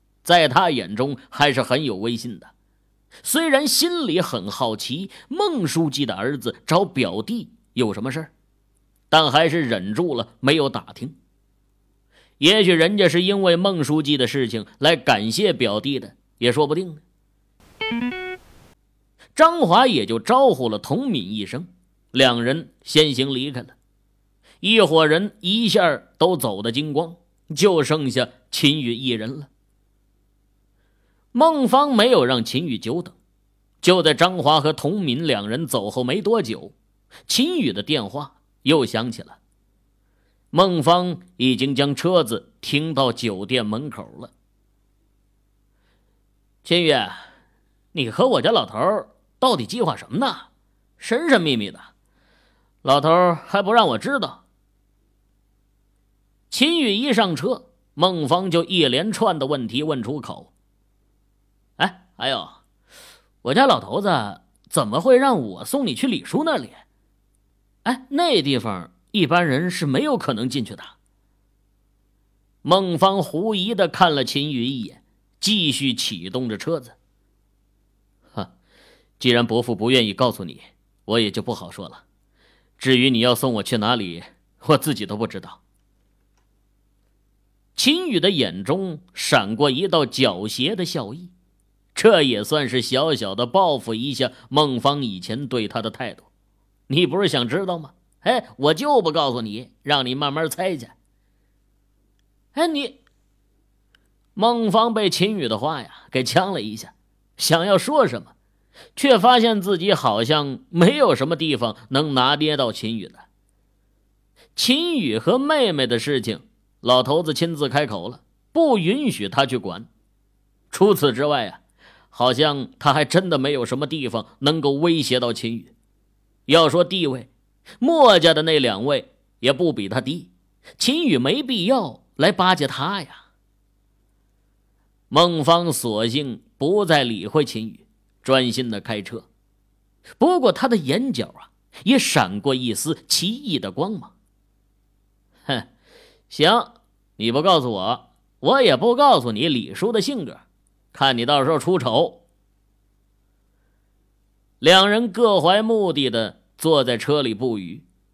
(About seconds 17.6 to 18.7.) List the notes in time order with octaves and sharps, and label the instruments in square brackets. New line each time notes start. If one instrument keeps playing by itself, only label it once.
[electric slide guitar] A4
A#3
B3
F#4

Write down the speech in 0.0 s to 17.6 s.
在他眼中还是很有威信的。虽然心里很好奇孟书记的儿子找表弟有什么事但还是忍住了没有打听。也许人家是因为孟书记的事情来感谢表弟的，也说不定呢。